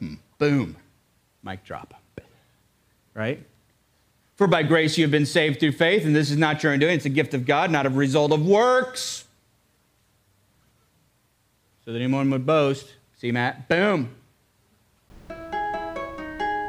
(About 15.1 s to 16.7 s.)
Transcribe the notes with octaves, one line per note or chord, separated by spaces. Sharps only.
E4
G#4
E4
C#5
D#4
G#4